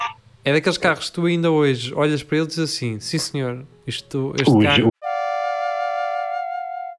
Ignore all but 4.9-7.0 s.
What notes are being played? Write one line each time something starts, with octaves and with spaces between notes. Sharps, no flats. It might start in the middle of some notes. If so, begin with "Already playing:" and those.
D5 F5 F#5